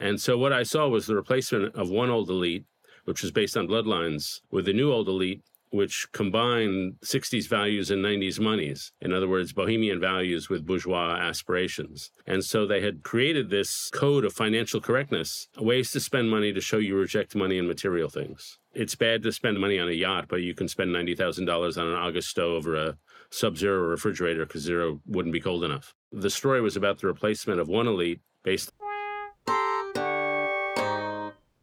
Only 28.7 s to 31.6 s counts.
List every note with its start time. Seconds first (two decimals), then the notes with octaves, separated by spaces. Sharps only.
28.81 G#4
29.47 G4 A4 A#5 C6
29.95 D3 G4 C#6
30.76 G#2 D#4